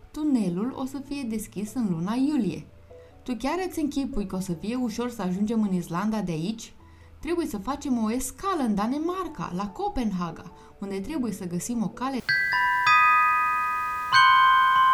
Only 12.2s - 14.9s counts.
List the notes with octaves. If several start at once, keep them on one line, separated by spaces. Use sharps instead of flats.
G6 G#6 B6
B5 A6
D#6 G#6 B6 D#7
B5 C6 F#6 G6 C#7 G7
C6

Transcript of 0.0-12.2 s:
tunelul o să fie deschis în luna iulie. Tu chiar îți închipui că o să fie ușor să ajungem în Islanda de aici? Trebuie să facem o escală în Danemarca, la Copenhaga, unde trebuie să găsim o cale